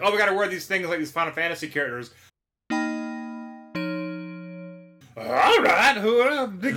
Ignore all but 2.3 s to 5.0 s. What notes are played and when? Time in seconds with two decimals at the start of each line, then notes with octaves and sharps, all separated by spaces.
2.70 A#3 D#4 D#5 G5 B5
3.75 F3 D#4 C#5 D7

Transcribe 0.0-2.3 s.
oh, we got to wear these things like these Final Fantasy characters.